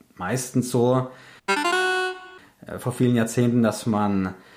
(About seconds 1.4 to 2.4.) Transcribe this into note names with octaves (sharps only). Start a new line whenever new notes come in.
G3
D4
F4
F#4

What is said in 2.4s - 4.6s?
äh, vor vielen Jahrzehnten, dass man